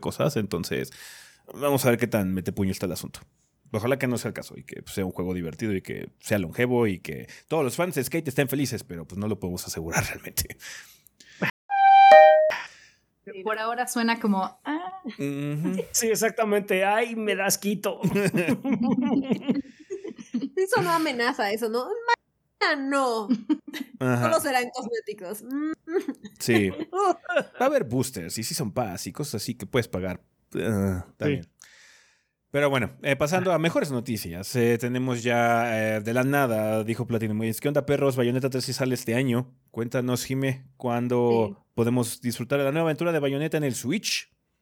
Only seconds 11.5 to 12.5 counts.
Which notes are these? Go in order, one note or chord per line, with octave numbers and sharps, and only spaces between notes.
G5
D#5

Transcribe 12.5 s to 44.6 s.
Por ahora suena como. Ah. Sí, exactamente. Ay, me das quito. eso no amenaza, eso no. No. Solo serán cosméticos. Sí. Va a haber boosters y son Pass y cosas así que puedes pagar. Uh, pero bueno, eh, pasando a mejores noticias. Eh, tenemos ya eh, de la nada, dijo Platinum ¿Qué onda, perros? Bayonetta 3 sí sale este año. Cuéntanos, Jime, ¿cuándo podemos disfrutar de la nueva aventura de Bayonetta en el Switch?